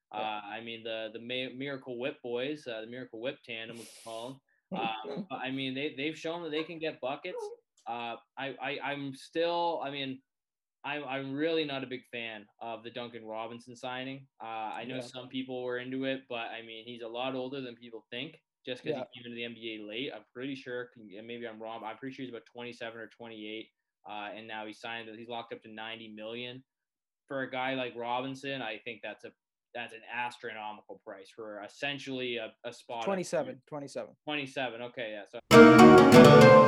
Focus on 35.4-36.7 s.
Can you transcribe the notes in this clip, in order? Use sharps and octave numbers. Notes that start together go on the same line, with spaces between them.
A#3 D#4 E4
D#2 D#4 F#4
C#4
D2 E3 B3
D3
C5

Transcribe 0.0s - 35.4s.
Uh, I mean, the the Miracle Whip boys, uh, the Miracle Whip tandem, we call them. Uh, I mean, they they've shown that they can get buckets. Uh, I, I I'm still, I mean, I'm, I'm really not a big fan of the Duncan Robinson signing. Uh, I know yeah. some people were into it, but I mean, he's a lot older than people think just because yeah. he came into the NBA late. I'm pretty sure, maybe I'm wrong, I'm pretty sure he's about 27 or 28. Uh, and now he's signed, he's locked up to 90 million. For a guy like Robinson, I think that's a that's an astronomical price for essentially a, a spot 27 27 27 okay yeah so